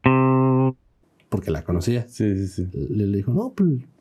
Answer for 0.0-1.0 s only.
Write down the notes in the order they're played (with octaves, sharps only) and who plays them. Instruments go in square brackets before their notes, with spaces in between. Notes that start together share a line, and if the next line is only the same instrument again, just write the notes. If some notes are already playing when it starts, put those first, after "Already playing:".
[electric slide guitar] C3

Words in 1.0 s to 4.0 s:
Porque la conocía. Sí, sí, sí. Le, le dijo, no, pues